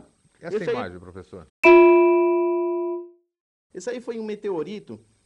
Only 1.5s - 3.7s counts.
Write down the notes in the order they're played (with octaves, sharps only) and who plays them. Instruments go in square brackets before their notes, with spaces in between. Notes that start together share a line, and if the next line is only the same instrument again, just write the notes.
[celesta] F4 E5 B5 D7 E7